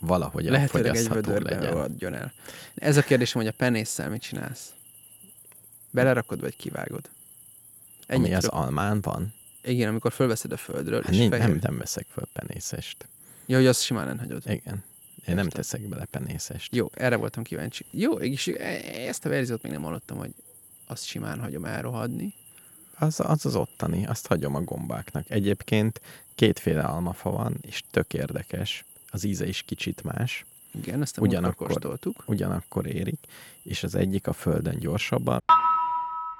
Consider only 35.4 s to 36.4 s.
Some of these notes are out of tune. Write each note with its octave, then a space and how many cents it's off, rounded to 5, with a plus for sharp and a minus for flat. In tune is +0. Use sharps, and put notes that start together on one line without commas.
B5 -25 E6 -35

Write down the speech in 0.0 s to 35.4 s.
valahogy Lehetőleg egy vödörbe legyen. adjon el. Ez a kérdésem, hogy a penésszel mit csinálsz? Belerakod, vagy kivágod? Ami Ennyit az röp- almán van, Igen, amikor fölveszed a földről, hát és fehér. nem, nem veszek föl penészest. Ja, hogy azt simán hagyod. Igen. Én nem Értem. teszek bele penészest. Jó, erre voltam kíváncsi. Jó, és e- ezt a verziót még nem hallottam, hogy azt simán hagyom elrohadni. Az, az az ottani, azt hagyom a gombáknak. Egyébként kétféle almafa van, és tök érdekes. Az íze is kicsit más, Igen, ezt Ugyanakkor- kóstoltuk. ugyanakkor érik, és az egyik a földön gyorsabban